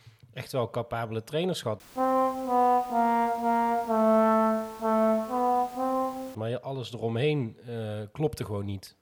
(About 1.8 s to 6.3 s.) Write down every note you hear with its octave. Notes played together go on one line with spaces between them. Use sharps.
C4
B3
A#3
A#3
A3
A3
B3
C4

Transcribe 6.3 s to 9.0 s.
maar alles eromheen eh, klopte gewoon niet.